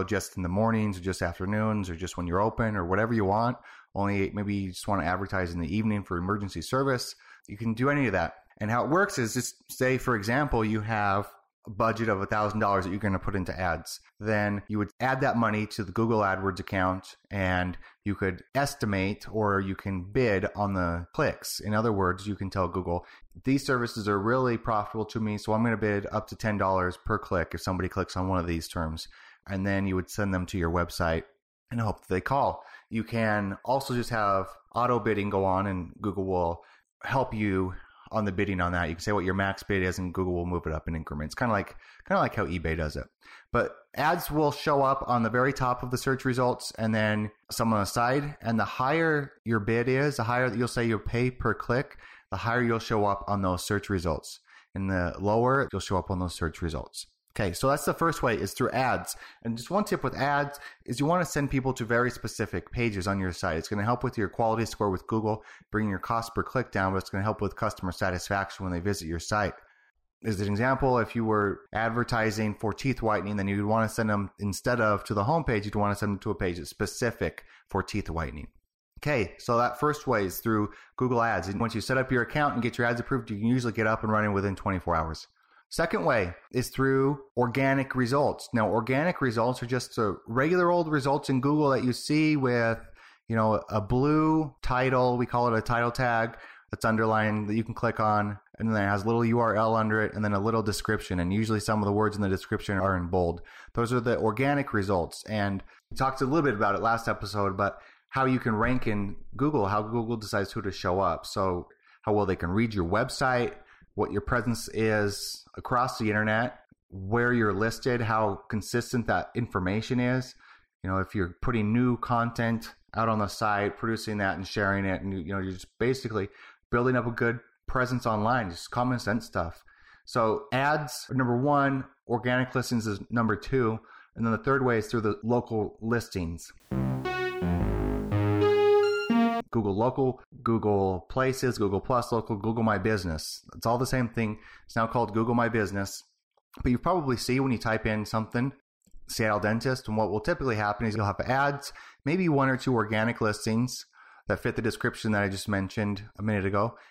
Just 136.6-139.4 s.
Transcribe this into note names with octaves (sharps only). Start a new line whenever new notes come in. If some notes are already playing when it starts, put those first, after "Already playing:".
C2
F#4
F2
G#1
G#2
G#4
F6
A#3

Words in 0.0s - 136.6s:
just in the mornings or just afternoons or just when you're open or whatever you want only maybe you just want to advertise in the evening for emergency service. You can do any of that. And how it works is just say, for example, you have budget of $1,000 that you're going to put into ads. Then you would add that money to the Google AdWords account and you could estimate or you can bid on the clicks. In other words, you can tell Google, these services are really profitable to me, so I'm going to bid up to $10 per click if somebody clicks on one of these terms. And then you would send them to your website and hope they call. You can also just have auto bidding go on, and Google will help you on the bidding on that. You can say what your max bid is, and Google will move it up in increments, kind of like kind of like how eBay does it. But ads will show up on the very top of the search results, and then some on the side. And the higher your bid is, the higher you'll say you'll pay per click, the higher you'll show up on those search results. And the lower you'll show up on those search results. Okay, so that's the first way is through ads. And just one tip with ads is you want to send people to very specific pages on your site. It's going to help with your quality score with Google, bring your cost per click down, but it's going to help with customer satisfaction when they visit your site. As an example, if you were advertising for teeth whitening, then you'd want to send them instead of to the homepage, you'd want to send them to a page that's specific for teeth whitening. Okay, so that first way is through Google Ads. And once you set up your account and get your ads approved, you can usually get up and running within 24 hours. Second way is through organic results. Now, organic results are just the regular old results in Google that you see with, you know, a blue title. We call it a title tag that's underlined that you can click on, and then it has a little URL under it, and then a little description. And usually, some of the words in the description are in bold. Those are the organic results. And we talked a little bit about it last episode, but how you can rank in Google, how Google decides who to show up. So, how well they can read your website what your presence is across the internet, where you're listed, how consistent that information is. You know, if you're putting new content out on the site, producing that and sharing it, and you know, you're just basically building up a good presence online, just common sense stuff. So ads number one, organic listings is number two. And then the third way is through the local listings.